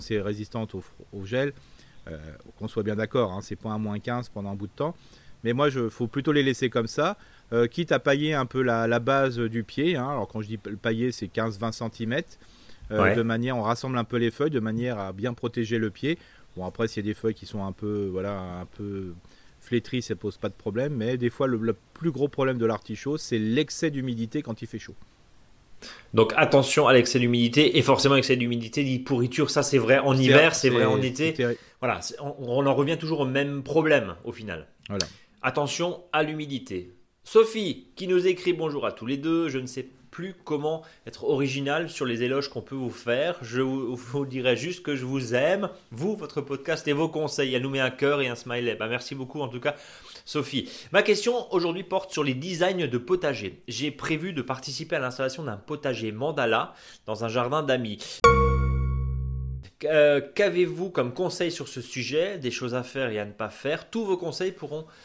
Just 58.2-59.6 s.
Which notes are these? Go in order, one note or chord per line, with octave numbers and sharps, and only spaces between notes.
C2 A#4 C#6 C#7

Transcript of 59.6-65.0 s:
Euh, qu'avez-vous comme conseil sur ce sujet? Des choses à faire et à ne pas faire Tous vos conseils pourront